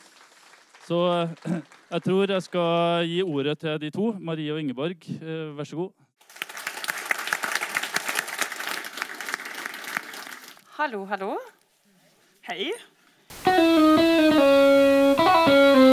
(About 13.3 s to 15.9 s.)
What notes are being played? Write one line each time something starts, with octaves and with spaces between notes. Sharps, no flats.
F#4
E4
D#4
E4
D#4
D#4
C#4
E4
F#4
E4
C#4
C4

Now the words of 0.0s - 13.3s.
Så eh, jeg tror jeg skal gi ordet til de to. Marie og Ingeborg, eh, vær så god. Hallo, hallo. Hei.